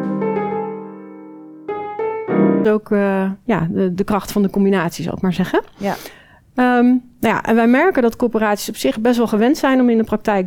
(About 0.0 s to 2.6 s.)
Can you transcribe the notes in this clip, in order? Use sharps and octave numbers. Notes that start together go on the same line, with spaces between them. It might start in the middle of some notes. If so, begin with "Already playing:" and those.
Already playing: D#3 G3 C4
A4
G#4
A4
G#4
A4
C#3 E3 G3 A#3 D#4 F#4
F4